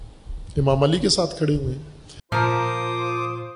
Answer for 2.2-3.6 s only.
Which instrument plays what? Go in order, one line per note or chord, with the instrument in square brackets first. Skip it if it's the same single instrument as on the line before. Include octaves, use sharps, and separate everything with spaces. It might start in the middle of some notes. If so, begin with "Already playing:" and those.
[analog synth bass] A#2 [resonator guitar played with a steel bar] F3 A#4 [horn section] F4 C5 [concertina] D6 D#6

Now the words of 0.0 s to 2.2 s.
امام علی کے ساتھ کھڑے ہوئے ہیں۔